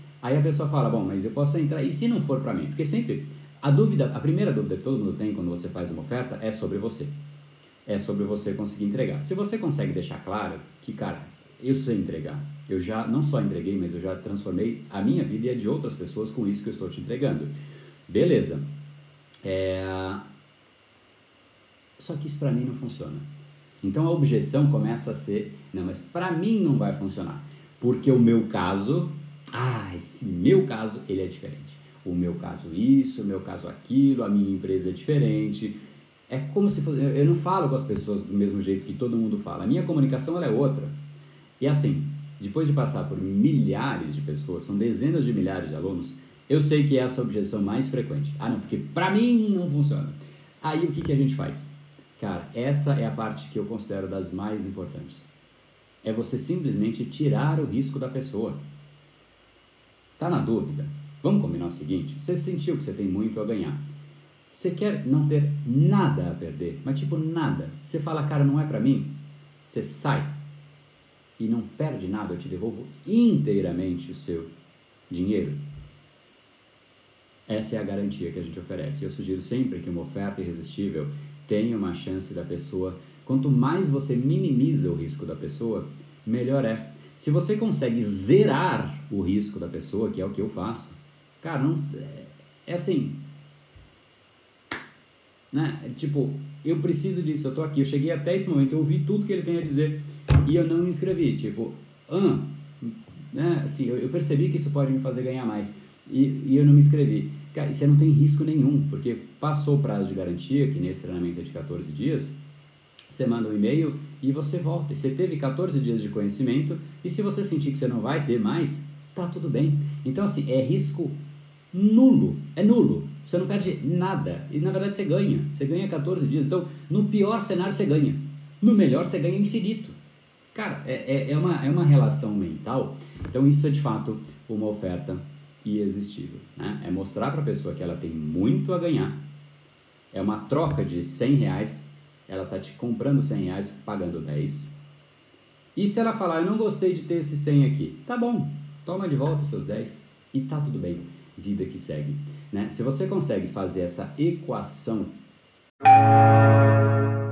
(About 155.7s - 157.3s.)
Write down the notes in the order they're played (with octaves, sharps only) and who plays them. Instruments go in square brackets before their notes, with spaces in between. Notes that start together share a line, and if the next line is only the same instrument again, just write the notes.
[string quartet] A2 C#3 [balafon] G5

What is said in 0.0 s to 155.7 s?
Aí a pessoa fala, bom, mas eu posso entrar, e se não for para mim? Porque sempre, a dúvida, a primeira dúvida que todo mundo tem quando você faz uma oferta é sobre você. É sobre você conseguir entregar. Se você consegue deixar claro que, cara, eu sei entregar, eu já não só entreguei, mas eu já transformei a minha vida e a de outras pessoas com isso que eu estou te entregando. Beleza. É... Só que isso para mim não funciona. Então a objeção começa a ser, não, mas para mim não vai funcionar, porque o meu caso, ah, esse meu caso, ele é diferente. O meu caso isso, o meu caso aquilo, a minha empresa é diferente. É como se fosse, eu não falo com as pessoas do mesmo jeito que todo mundo fala. A minha comunicação ela é outra. E assim, depois de passar por milhares de pessoas, são dezenas de milhares de alunos, Eu sei que é essa a objeção mais frequente. Ah, não, porque para mim não funciona. Aí o que, que a gente faz? Cara, essa é a parte que eu considero das mais importantes. É você simplesmente tirar o risco da pessoa. Tá na dúvida? Vamos combinar o seguinte: você sentiu que você tem muito a ganhar. Você quer não ter nada a perder, mas tipo nada. Você fala, cara, não é para mim. Você sai e não perde nada, eu te devolvo inteiramente o seu dinheiro. Essa é a garantia que a gente oferece. Eu sugiro sempre que uma oferta irresistível tenha uma chance da pessoa. Quanto mais você minimiza o risco da pessoa, melhor é. Se você consegue zerar o risco da pessoa, que é o que eu faço, cara, não, é, é assim. Né? Tipo, eu preciso disso, eu tô aqui, eu cheguei até esse momento, eu ouvi tudo que ele tem a dizer e eu não me inscrevi. Tipo, ah, né? assim, eu, eu percebi que isso pode me fazer ganhar mais e, e eu não me inscrevi. Cara, você não tem risco nenhum, porque passou o prazo de garantia, que nesse treinamento é de 14 dias, você manda um e-mail e você volta. Você teve 14 dias de conhecimento e se você sentir que você não vai ter mais, tá tudo bem. Então, assim, é risco nulo, é nulo. Você não perde nada e na verdade você ganha. Você ganha 14 dias. Então, no pior cenário, você ganha. No melhor, você ganha infinito. Cara, é, é, é, uma, é uma relação mental. Então, isso é de fato uma oferta irresistível. Né? É mostrar para a pessoa que ela tem muito a ganhar. É uma troca de 100 reais. Ela está te comprando 100 reais, pagando 10. E se ela falar, eu não gostei de ter esse 100 aqui, tá bom, toma de volta os seus 10 e tá tudo bem. Vida que segue. Né? Se você consegue fazer essa equação,